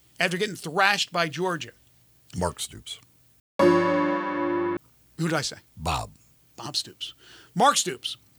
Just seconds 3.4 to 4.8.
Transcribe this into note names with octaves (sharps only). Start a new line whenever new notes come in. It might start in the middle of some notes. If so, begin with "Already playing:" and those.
G2 F3 C#5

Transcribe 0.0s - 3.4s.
after getting thrashed by Georgia? Mark Stoops.